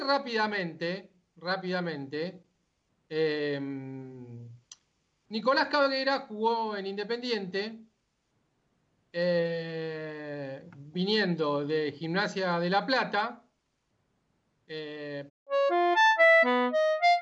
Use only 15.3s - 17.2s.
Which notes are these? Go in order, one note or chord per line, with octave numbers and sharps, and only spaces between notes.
C#5
F4
A5
E5
B3
D#5
F5